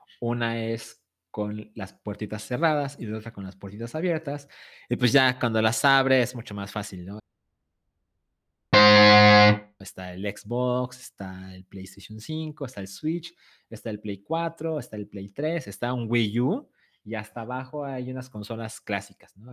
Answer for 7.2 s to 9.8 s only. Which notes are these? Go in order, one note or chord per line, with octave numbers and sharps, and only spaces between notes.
G#2 C5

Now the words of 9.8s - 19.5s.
Está el Xbox, está el PlayStation 5, está el Switch, está el Play 4, está el Play 3, está un Wii U y hasta abajo hay unas consolas clásicas, ¿no?